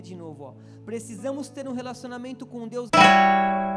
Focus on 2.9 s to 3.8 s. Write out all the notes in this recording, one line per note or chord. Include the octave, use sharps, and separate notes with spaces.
G3 E4 F#4 C#5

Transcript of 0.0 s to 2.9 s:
de novo. Ó. Precisamos ter um relacionamento com Deus